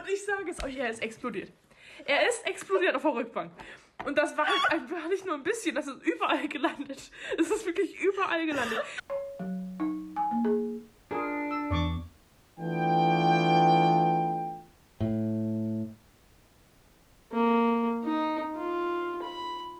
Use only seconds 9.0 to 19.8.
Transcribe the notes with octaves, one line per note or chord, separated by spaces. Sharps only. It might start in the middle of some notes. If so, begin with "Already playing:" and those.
C#5
F#3
D#4
G#5
A#3
G#4
D4 F4 G#4 A#4
E6
E2 B3 D5 C#6 D6
E3 A3 B3 D4 F4 G5
A2
A#3
D#4
F4
B5